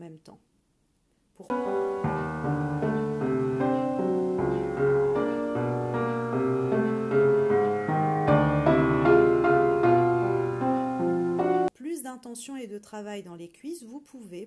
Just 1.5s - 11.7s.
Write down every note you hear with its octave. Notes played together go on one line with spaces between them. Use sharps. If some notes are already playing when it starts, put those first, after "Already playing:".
Already playing: B3 C#4 B4
G3
D#2
D3
A3
C3
C4 D4 C5
F#3
C#2
C#3
A#3 D4 D5
B2
A#3
C3
A3
C#3
G#2
D#3
D2 D4 D5
C3 E4 E5
G#3 F4 F5
C#3 F4 F5
B2 F4 F5
G3
C4
F3
D4 F#4 F#5